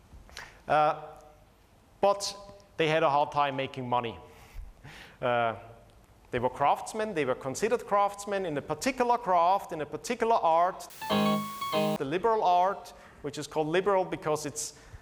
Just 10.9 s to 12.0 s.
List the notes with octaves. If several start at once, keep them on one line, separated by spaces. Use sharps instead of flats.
A5
G#2 D#3 G#3 C#4 C6
C#6
C#6
D#3 G#3 C6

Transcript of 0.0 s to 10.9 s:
Uh, but they had a hard time making money. Uh, they were craftsmen, they were considered craftsmen in a particular craft, in a particular art,